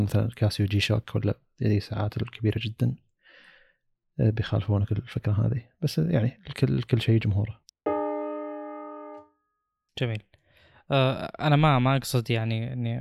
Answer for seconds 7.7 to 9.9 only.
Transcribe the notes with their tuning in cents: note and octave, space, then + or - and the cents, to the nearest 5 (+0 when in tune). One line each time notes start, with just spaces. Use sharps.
D4 +40 G#4 +0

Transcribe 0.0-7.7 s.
مثلا كاسيو جي شوك ولا هذه الساعات الكبيرة جدا آه، بيخالفونك الفكرة هذه. بس يعني الكل كل شيء جمهوره.